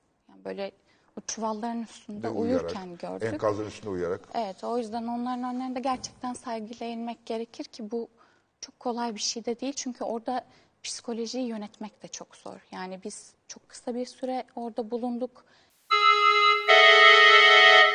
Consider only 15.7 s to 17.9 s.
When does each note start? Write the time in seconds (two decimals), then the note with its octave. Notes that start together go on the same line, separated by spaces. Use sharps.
15.91 G#4 E6
16.68 G#4 A4 D#5 E5 F#5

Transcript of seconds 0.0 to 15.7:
yani böyle o çuvalların üstünde uyurken gördük. Enkazın üstünde uyuyarak. Evet o yüzden onların önlerinde gerçekten saygıyla eğilmek gerekir ki bu çok kolay bir şey de değil. Çünkü orada psikolojiyi yönetmek de çok zor. Yani biz çok kısa bir süre orada bulunduk.